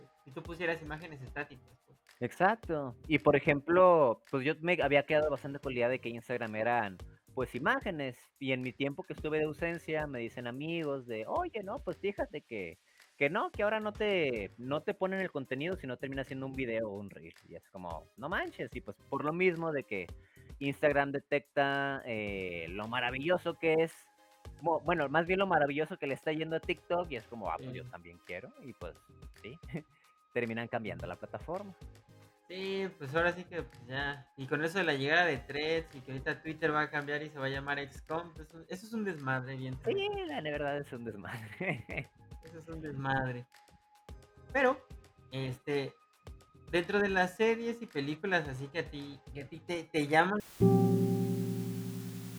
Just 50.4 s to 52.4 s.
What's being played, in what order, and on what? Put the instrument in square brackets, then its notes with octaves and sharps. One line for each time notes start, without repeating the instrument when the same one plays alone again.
[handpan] A#2 F3 F#3 A3 C4 G4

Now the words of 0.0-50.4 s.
si tú pusieras imágenes estáticas. Pues. Exacto. Y por ejemplo, pues yo me había quedado bastante con la idea de que Instagram eran pues imágenes y en mi tiempo que estuve de ausencia me dicen amigos de, oye, no, pues fíjate que que no, que ahora no te, no te ponen el contenido, sino termina siendo un video o un reel. Y es como, no manches. Y pues por lo mismo de que Instagram detecta eh, lo maravilloso que es, bueno, más bien lo maravilloso que le está yendo a TikTok y es como, ah, pues yo también quiero y pues sí, terminan cambiando la plataforma. Sí, pues ahora sí que pues, ya, y con eso de la llegada de Threads y que ahorita Twitter va a cambiar y se va a llamar XCOM, pues eso es un desmadre bien. Sí, la verdad es un desmadre. eso es un desmadre. Pero, este, dentro de las series y películas así que a ti, que a ti te, llaman